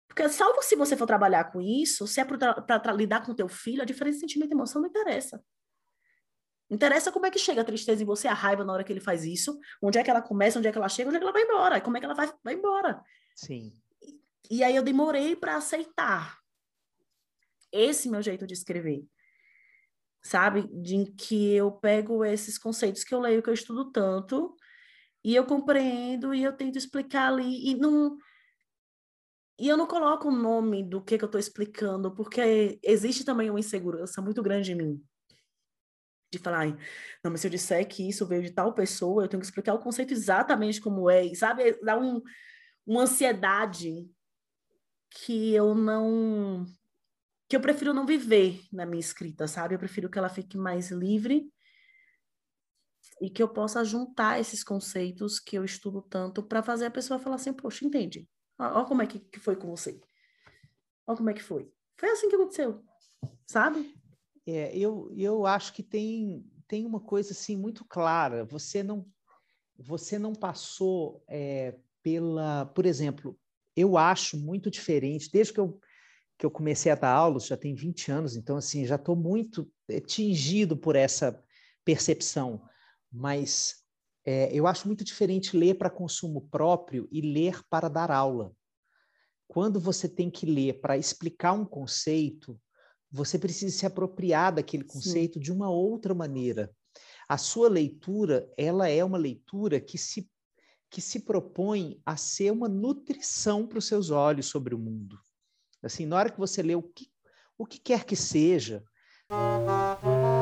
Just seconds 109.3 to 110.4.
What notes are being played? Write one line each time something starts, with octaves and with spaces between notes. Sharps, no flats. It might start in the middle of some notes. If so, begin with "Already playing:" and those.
A#2 G#3 G#4
G3 G4
C3 G#3
A#3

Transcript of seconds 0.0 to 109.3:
Porque, salvo se você for trabalhar com isso, se é para lidar com o teu filho, a diferença de sentimento e emoção não interessa. Interessa como é que chega a tristeza em você, a raiva na hora que ele faz isso, onde é que ela começa, onde é que ela chega, onde é que ela vai embora, como é que ela vai, vai embora. Sim. E, e aí eu demorei para aceitar esse meu jeito de escrever, sabe? De que eu pego esses conceitos que eu leio, que eu estudo tanto, e eu compreendo e eu tento explicar ali, e não. E eu não coloco o nome do que, que eu estou explicando, porque existe também uma insegurança muito grande em mim de falar, não, mas se eu disser que isso veio de tal pessoa, eu tenho que explicar o conceito exatamente como é, e, sabe? Dá um, uma ansiedade que eu não que eu prefiro não viver na minha escrita, sabe? Eu prefiro que ela fique mais livre e que eu possa juntar esses conceitos que eu estudo tanto para fazer a pessoa falar assim, poxa, entende? Olha como é que, que foi com você. Olha como é que foi. Foi assim que aconteceu, sabe? É, eu, eu acho que tem, tem uma coisa assim muito clara. Você não você não passou é, pela, por exemplo, eu acho muito diferente desde que eu que eu comecei a dar aulas, já tem 20 anos, então assim já estou muito tingido por essa percepção. Mas é, eu acho muito diferente ler para consumo próprio e ler para dar aula. Quando você tem que ler para explicar um conceito, você precisa se apropriar daquele conceito Sim. de uma outra maneira. A sua leitura, ela é uma leitura que se que se propõe a ser uma nutrição para os seus olhos sobre o mundo. Assim, na hora que você lê o que, o que quer que seja,